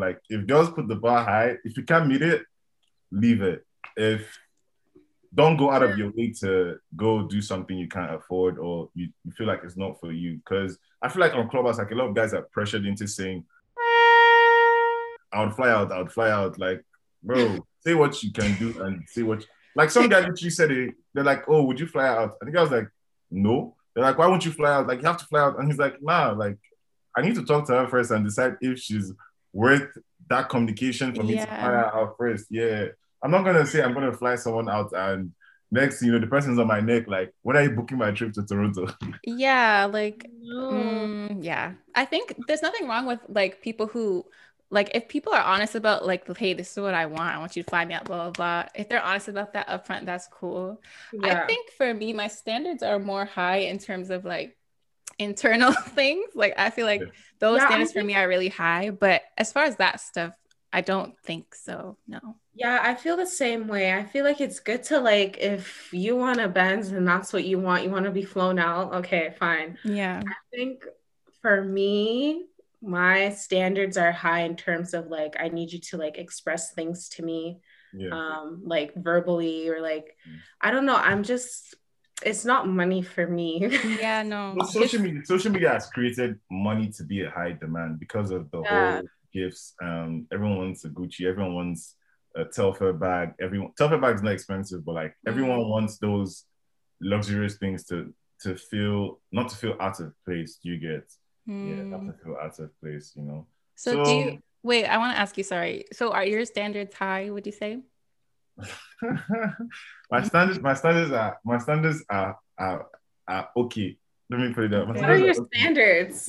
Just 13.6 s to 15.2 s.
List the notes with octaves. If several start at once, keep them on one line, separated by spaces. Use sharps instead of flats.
A#4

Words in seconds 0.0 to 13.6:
Like if girls put the bar high, if you can't meet it, leave it. If don't go out of your way to go do something you can't afford or you, you feel like it's not for you. Because I feel like on Clubhouse, like a lot of guys are pressured into saying,